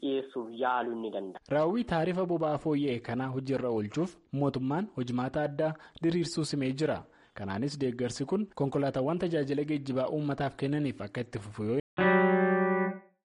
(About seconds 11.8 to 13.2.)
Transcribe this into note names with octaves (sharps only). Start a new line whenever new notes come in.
F#3 G3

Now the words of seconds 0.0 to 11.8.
dhiyeessuuf yaaluun ni danda'a. Raawwii taarifa boba'aa fooyya'e kanaa hojiirra oolchuuf mootummaan hojimaata addaa diriirsuu simee jira. Kanaanis deeggarsi kun konkolaataawwan tajaajila geejjibaa uummataaf kennaniif akka itti fufu yoo